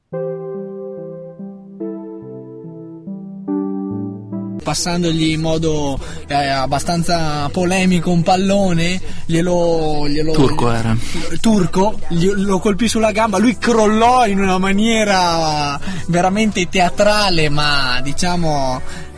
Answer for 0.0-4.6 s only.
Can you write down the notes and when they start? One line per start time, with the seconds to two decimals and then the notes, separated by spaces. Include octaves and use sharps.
0.12 E3 G4 C5
0.54 G3
0.97 E3
1.39 G3
1.80 G3 E4 A4
2.22 C3
2.64 E3
3.07 G3
3.48 G3 D4 G4
3.90 A2
4.32 G3 E4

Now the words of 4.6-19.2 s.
passandogli in modo eh, abbastanza polemico un pallone glielo, glielo Turco era. turco gli- lo colpì sulla gamba lui crollò in una maniera veramente teatrale ma diciamo